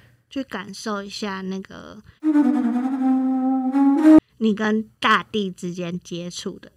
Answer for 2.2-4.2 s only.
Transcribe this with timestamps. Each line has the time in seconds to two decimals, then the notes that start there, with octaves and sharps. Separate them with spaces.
2.23 D#4
2.33 D4
2.43 B3
2.53 B3
2.63 A#3
2.72 B3
2.83 C4
2.91 C#4
2.99 C4
3.72 C#4
3.97 E4
4.02 D#4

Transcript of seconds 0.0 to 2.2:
去感受一下那个